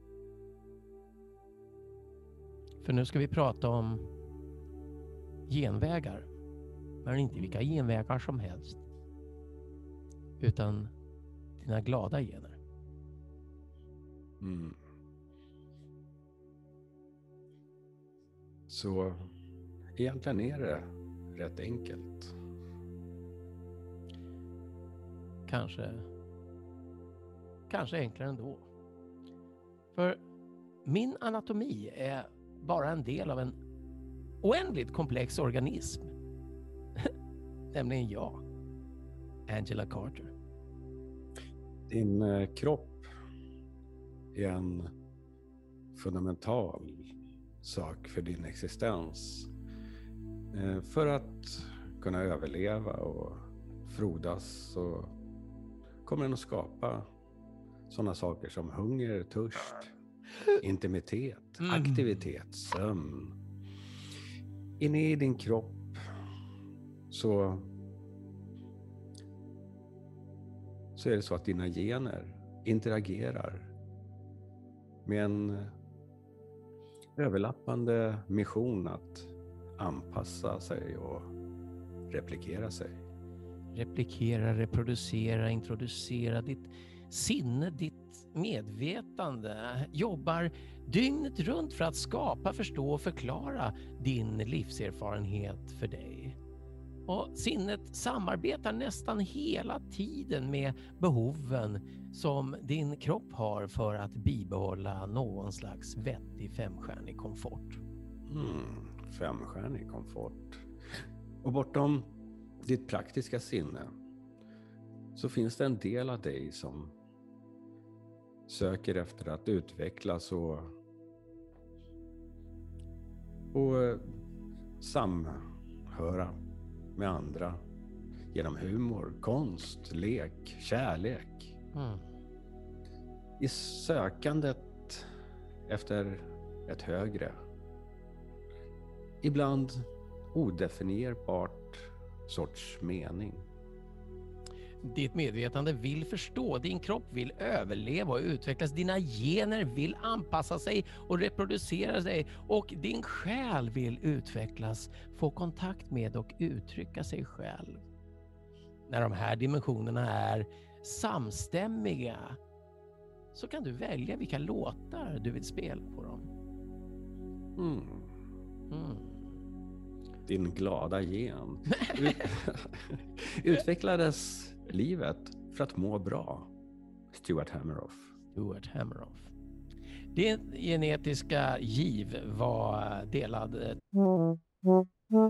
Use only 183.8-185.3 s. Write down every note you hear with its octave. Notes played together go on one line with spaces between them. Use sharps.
G3
F#3
E3
F#3
A3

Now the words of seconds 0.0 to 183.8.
För nu ska vi prata om genvägar. Men inte vilka genvägar som helst. Utan dina glada gener. Mm. Så egentligen är det rätt enkelt. Kanske, kanske enklare ändå. För min anatomi är bara en del av en oändligt komplex organism. Nämligen jag, Angela Carter. Din eh, kropp är en fundamental sak för din existens. Eh, För att kunna överleva och frodas så kommer den att skapa sådana saker som hunger, törst, intimitet, Mm. aktivitet, sömn. Inne i din kropp så, så är det så att dina gener interagerar med en överlappande mission att anpassa sig och replikera sig. Replikera, reproducera, introducera ditt sinne, ditt medvetande jobbar dygnet runt för att skapa, förstå och förklara din livserfarenhet för dig. Och sinnet samarbetar nästan hela tiden med behoven som din kropp har för att bibehålla någon slags vettig femstjärnig komfort. Mm, femstjärnig komfort. Och bortom ditt praktiska sinne så finns det en del av dig som söker efter att utvecklas och, och eh, samhöra med andra genom humor, konst, lek, kärlek. Mm. I sökandet efter ett högre, ibland odefinierbart sorts mening. Ditt medvetande vill förstå, din kropp vill överleva och utvecklas, dina gener vill anpassa sig och reproducera sig och din själ vill utvecklas, få kontakt med och uttrycka sig själv. När de här dimensionerna är samstämmiga så kan du välja vilka låtar du vill spela på dem. Mm. Mm. Din glada gen. utvecklades livet för att må bra. Stuart Hammeroff. Stuart Hammeroff. Din genetiska giv var delad